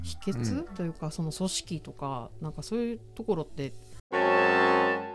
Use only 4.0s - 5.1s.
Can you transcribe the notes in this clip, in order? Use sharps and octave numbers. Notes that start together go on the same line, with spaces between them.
F#2 G#3 C4 C#4 A5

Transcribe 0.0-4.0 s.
秘訣、というかその組織とかなんかそういうところって